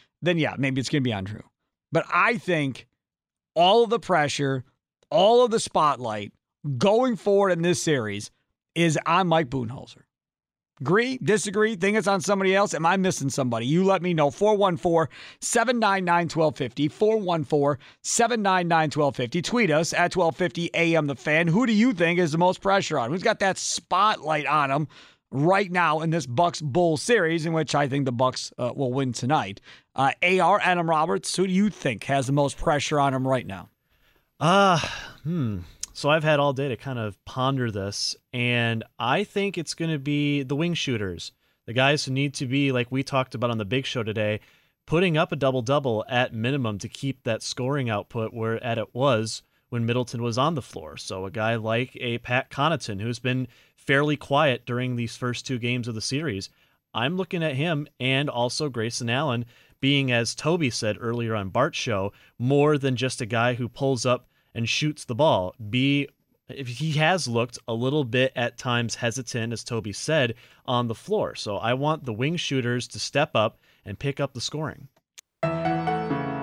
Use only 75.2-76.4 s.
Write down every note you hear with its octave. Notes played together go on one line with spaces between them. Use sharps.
E2 E5
E3 F#5
A3 F#5
C#3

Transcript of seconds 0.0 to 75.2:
then yeah, maybe it's going to be on Jrue. But I think all of the pressure, all of the spotlight going forward in this series is on Mike Budenholzer. Agree, disagree, think it's on somebody else? Am I missing somebody? You let me know. 414 799 1250. 414 799 1250. Tweet us at 1250 AM The Fan. Who do you think is the most pressure on? Who's got that spotlight on him right now in this Bucks Bull series, in which I think the Bucks uh, will win tonight? Uh, AR, Adam Roberts, who do you think has the most pressure on him right now? Uh, hmm. So I've had all day to kind of ponder this, and I think it's going to be the wing shooters, the guys who need to be, like we talked about on the big show today, putting up a double double at minimum to keep that scoring output where at it was when Middleton was on the floor. So a guy like a Pat Connaughton, who's been fairly quiet during these first two games of the series, I'm looking at him and also Grayson Allen being, as Toby said earlier on Bart's show, more than just a guy who pulls up and shoots the ball. B, if he has looked a little bit at times hesitant, as Toby said, on the floor. So I want the wing shooters to step up and pick up the scoring.